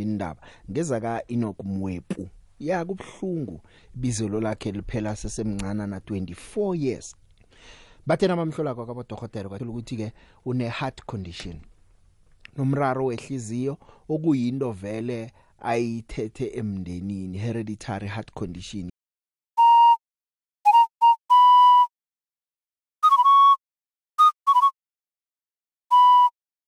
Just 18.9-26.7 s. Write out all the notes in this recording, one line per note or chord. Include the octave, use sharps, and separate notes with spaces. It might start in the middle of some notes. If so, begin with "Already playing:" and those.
A#5
G#5
A#5
A#5
B5
D#6
C#6
B5
C#6
D#6
C#6
B5
C#6
B5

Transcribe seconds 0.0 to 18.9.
indaba ngeza ka inokumwepu ya kubhlungu bizelo lakhe liphela sesemncana na 24 years. Bathena bamhlola kwabodokotela kwathi ukuthi ke une heart condition. Nomraro wehliziyo okuyinto vele ayithethe emndenini hereditary heart condition